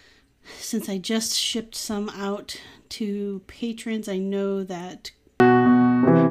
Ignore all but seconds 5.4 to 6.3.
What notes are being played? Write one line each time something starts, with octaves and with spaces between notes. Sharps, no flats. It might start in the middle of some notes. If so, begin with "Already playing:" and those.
Already playing: B2 F#4
B2
C3 E3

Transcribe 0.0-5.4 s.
since I just shipped some out to patrons, I know that